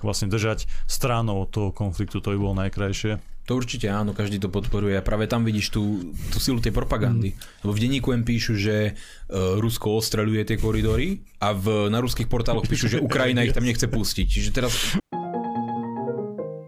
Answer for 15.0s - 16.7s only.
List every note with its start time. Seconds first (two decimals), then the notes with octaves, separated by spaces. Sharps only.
15.12 F3 G#5
15.23 F5
15.33 A#3 G#5
15.44 G#5
15.55 A#2 G#5
15.68 G#5
15.76 A#2
15.83 A#5
15.96 C3 G#5
16.07 A#4
16.17 G#3 G#4
16.38 D#3 C5